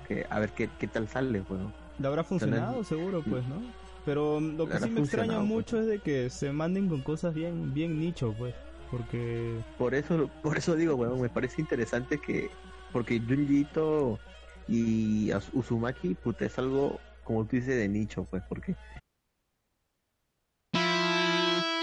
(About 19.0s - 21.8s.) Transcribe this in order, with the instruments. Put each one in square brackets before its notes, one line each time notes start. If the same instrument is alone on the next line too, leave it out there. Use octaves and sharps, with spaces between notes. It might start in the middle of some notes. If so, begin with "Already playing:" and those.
[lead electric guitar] F3 [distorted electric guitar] E4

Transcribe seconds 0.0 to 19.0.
Que a ver qué, qué tal sale, pues, ¿no? Le habrá funcionado, seguro, pues, ¿no? Pero mm, lo que sí me extraña mucho es de que se manden con cosas bien, bien nicho, pues. Porque Por eso, por eso digo, weón, me parece interesante que, porque Junji Ito y Uzumaki, puta, es algo, como tú dices, de nicho, pues, porque